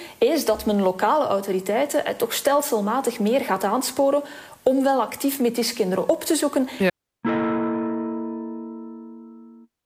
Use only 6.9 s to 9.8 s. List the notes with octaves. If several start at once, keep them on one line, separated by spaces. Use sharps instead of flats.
A#3 E4 A4 D#5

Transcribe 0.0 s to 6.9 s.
is dat men lokale autoriteiten toch stelselmatig meer gaat aansporen om wel actief metiskinderen op te zoeken ja.